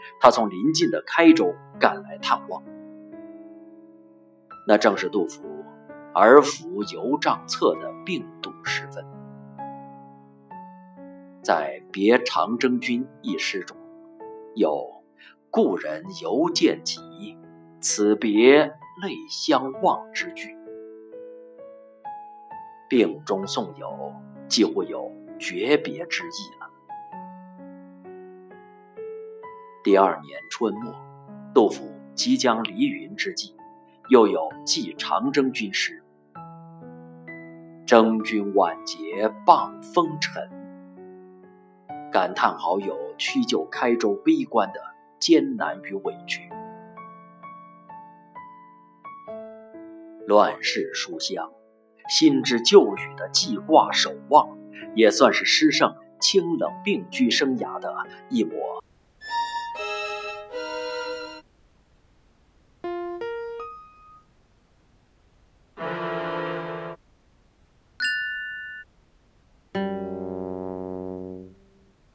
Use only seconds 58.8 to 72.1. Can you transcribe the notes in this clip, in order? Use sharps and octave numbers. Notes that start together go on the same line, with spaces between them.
A#5 A6
G#4 D#5 E6
D#4 B4 F6
F4
A#4
D#6
D3 E3 F3 A#4
F#6 A6 F7
F#2 G3